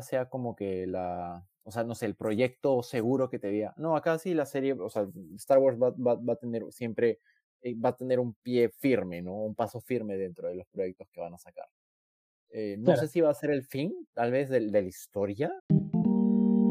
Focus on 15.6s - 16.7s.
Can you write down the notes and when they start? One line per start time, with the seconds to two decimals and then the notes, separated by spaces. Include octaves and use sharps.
15.70 D#3 G3
15.93 F3 A3
16.05 G3 A#3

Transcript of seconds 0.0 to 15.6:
sea como que la, o sea, no sé, el proyecto seguro que te diga, no, acá sí la serie, o sea, Star Wars va, va, va a tener siempre, eh, va a tener un pie firme, ¿no? Un paso firme dentro de los proyectos que van a sacar. Eh, no sé si va a ser el fin, tal vez, de, de, la historia,